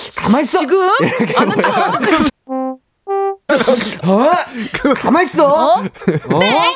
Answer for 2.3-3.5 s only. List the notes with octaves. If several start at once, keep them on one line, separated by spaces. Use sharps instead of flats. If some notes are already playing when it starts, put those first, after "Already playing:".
C4
G4